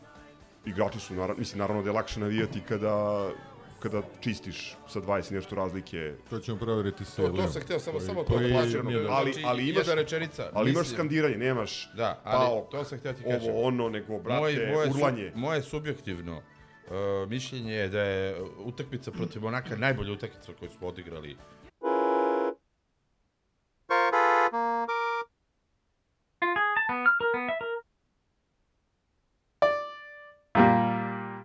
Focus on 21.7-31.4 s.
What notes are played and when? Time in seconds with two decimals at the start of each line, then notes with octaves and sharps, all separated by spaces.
21.84 C#4 E4 F4 G#4 A#4 B4
23.90 F4 A#4 C5 C#6
24.12 F4 G#4 A4 B4
24.53 A#3
24.88 A#4 D6
26.42 F4
26.56 G#4
26.77 A5
26.89 B3
27.06 F6
27.21 A#4
27.34 B3
27.49 E5
27.61 A#4
29.62 D5
30.55 A#2 G3 A#3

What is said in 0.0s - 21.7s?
Igrači su naravno, mislim naravno da je lakše navijati kada kada čistiš sa 20 i nešto razlike To ćemo proveriti sa To, to sam hteo samo, koji- samo to koji da nije plaćeno. dobro. ali, Znači, ali imaš, jedna rečenica. ali imaš mislim- skandiranje, nemaš Da, ali paok, to sam htio ti kažem. ovo ono, nego, brate, moje, urlanje. Su, moje subjektivno uh, mišljenje je da je utakmica protiv Monaka najbolja utakmica koju smo odigrali